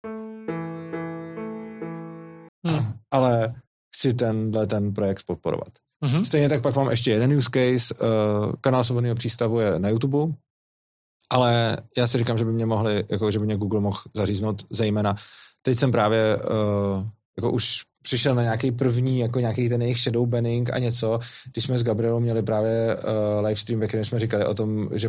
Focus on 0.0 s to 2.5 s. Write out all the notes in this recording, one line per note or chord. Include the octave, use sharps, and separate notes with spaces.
A3
E3
E3
A3
E3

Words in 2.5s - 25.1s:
hmm. ale chci tenhle ten projekt podporovat. Mm-hmm. Stejně tak pak mám ještě jeden use case, uh, kanál svobodného přístavu je na YouTube, ale já si říkám, že by mě mohli, jako že by mě Google mohl zaříznout zejména. Teď jsem právě uh, jako už přišel na nějaký první, jako nějaký ten jejich shadow banning a něco, když jsme s Gabrielou měli právě uh, livestream, ve kterém jsme říkali o tom, že